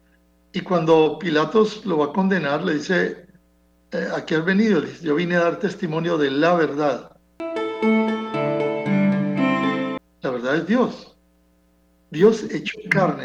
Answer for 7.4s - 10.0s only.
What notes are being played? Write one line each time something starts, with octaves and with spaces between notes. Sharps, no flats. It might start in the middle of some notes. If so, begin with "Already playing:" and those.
Already playing: E4
A4
A3 A4
A4
D3 E4
A4
D3 G3
D3
C4 E4
A4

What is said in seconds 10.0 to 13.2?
La verdad es Dios. Dios hecho carne.